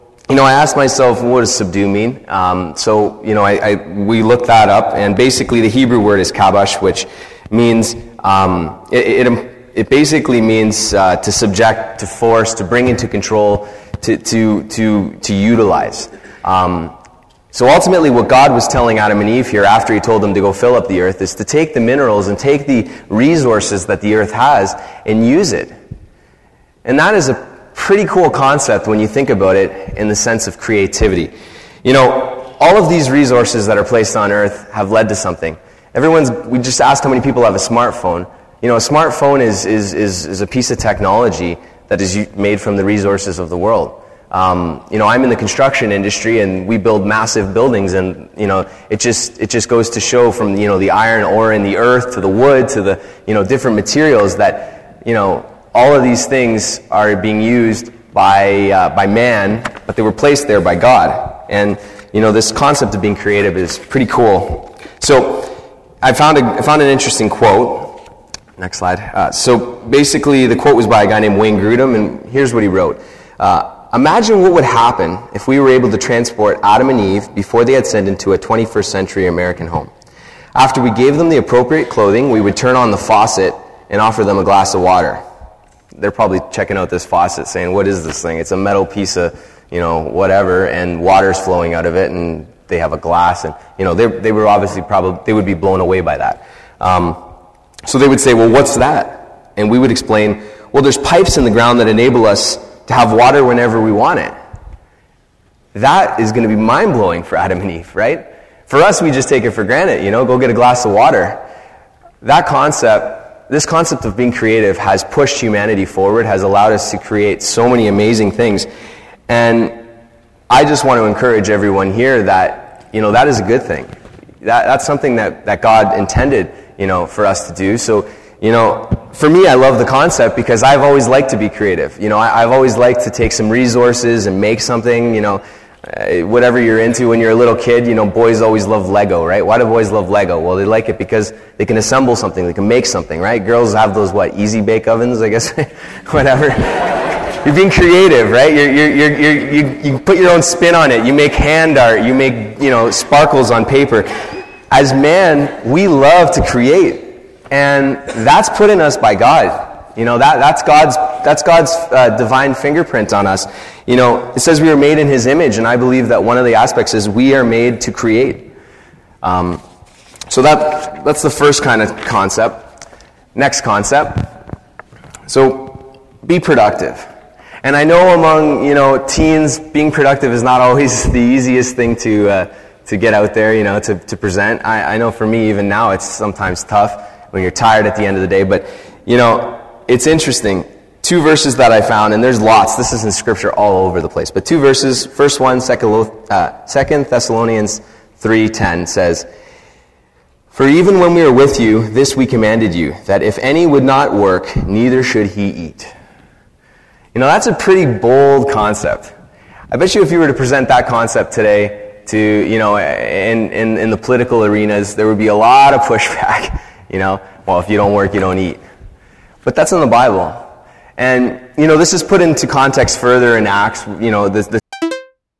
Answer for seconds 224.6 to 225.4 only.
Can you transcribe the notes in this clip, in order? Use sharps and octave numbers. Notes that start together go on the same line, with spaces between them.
G5
E4
C5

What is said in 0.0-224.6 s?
you know, I asked myself, what does subdue mean? Um, so, you know, I, I, we looked that up, and basically the Hebrew word is kabash, which means, um, it, it, it, basically means uh, to subject, to force, to bring into control, to, to, to, to utilize. Um, so ultimately, what God was telling Adam and Eve here after He told them to go fill up the earth is to take the minerals and take the resources that the earth has and use it. And that is a pretty cool concept when you think about it in the sense of creativity. You know, all of these resources that are placed on earth have led to something. Everyone's, we just asked how many people have a smartphone. You know, a smartphone is, is, is, is a piece of technology that is made from the resources of the world. Um, you know, I'm in the construction industry and we build massive buildings and, you know, it just, it just goes to show from, you know, the iron ore in the earth to the wood to the, you know, different materials that, you know, all of these things are being used by, uh, by man, but they were placed there by God. And, you know, this concept of being creative is pretty cool. So, I found, a, I found an interesting quote Next slide. Uh, so basically, the quote was by a guy named Wayne Grudem, and here's what he wrote. Uh, Imagine what would happen if we were able to transport Adam and Eve before they had sinned into a 21st century American home. After we gave them the appropriate clothing, we would turn on the faucet and offer them a glass of water. They're probably checking out this faucet saying, What is this thing? It's a metal piece of, you know, whatever, and water's flowing out of it, and they have a glass. And, you know, they, they were obviously probably, they would be blown away by that. Um, so they would say, Well, what's that? And we would explain, Well, there's pipes in the ground that enable us to have water whenever we want it. That is going to be mind blowing for Adam and Eve, right? For us, we just take it for granted, you know, go get a glass of water. That concept, this concept of being creative has pushed humanity forward, has allowed us to create so many amazing things. And I just want to encourage everyone here that, you know, that is a good thing. That, that's something that, that God intended you know, for us to do. So, you know, for me, I love the concept because I've always liked to be creative. You know, I, have always liked to take some resources and make something, you know, uh, whatever you're into when you're a little kid, you know, boys always love Lego, right? Why do boys love Lego? Well, they like it because they can assemble something, they can make something, right? Girls have those, what, easy bake ovens, I guess, whatever. you're being creative, right? You're, you're, you're, you, you put your own spin on it. You make hand art. You make, you know, sparkles on paper. As man, we love to create. And that's put in us by God. You know, that, that's God's, that's God's uh, divine fingerprint on us. You know, it says we are made in His image, and I believe that one of the aspects is we are made to create. Um, so that, that's the first kind of concept. Next concept. So be productive. And I know among, you know, teens, being productive is not always the easiest thing to, uh, to get out there, you know, to, to present. I, I know for me, even now, it's sometimes tough when you're tired at the end of the day. But, you know, it's interesting. Two verses that I found, and there's lots. This is in scripture all over the place. But two verses. First one, Second, uh, Second Thessalonians 3.10 says, For even when we were with you, this we commanded you, that if any would not work, neither should he eat. You know, that's a pretty bold concept. I bet you if you were to present that concept today to, you know, in, in, in the political arenas, there would be a lot of pushback. You know, well, if you don't work, you don't eat. But that's in the Bible. And, you know, this is put into context further in Acts, you know, the, the